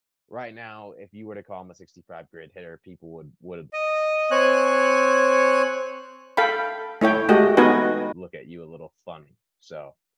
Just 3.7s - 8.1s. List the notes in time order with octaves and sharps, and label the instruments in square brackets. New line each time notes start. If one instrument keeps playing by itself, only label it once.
[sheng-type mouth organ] D#5
C4 C#5 G#5 F#6
[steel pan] A4 F5 G5 B5
A3 E4 C#5 G5
G#3 A3 F#4 G4 D#5
B3 D#4 F#4 B4 D#5 G#5